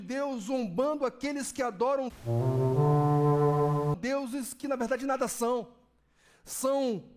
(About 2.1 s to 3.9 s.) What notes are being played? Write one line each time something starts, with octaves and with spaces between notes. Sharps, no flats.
A#2
C3
C3
D3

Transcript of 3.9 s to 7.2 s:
deuses que na verdade nada são são